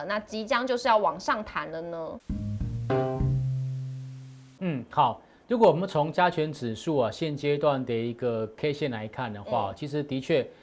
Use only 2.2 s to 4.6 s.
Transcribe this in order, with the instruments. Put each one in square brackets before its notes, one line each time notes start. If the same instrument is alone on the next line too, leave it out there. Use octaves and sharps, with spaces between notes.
[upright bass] G#2
A#2
C3
C3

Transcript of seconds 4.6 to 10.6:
嗯，好。如果我们从加权指数啊现阶段的一个 K 线来看的话，其实的确